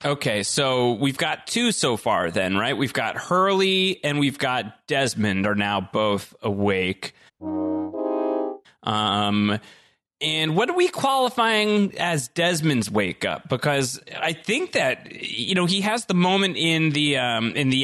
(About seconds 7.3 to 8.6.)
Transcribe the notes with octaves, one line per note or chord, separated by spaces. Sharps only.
F#2 D#4
C4 D#4 E4 G4 G#4 C5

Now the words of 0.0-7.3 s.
Okay, so we've got two so far then, right? We've got Hurley and we've got Desmond are now both awake.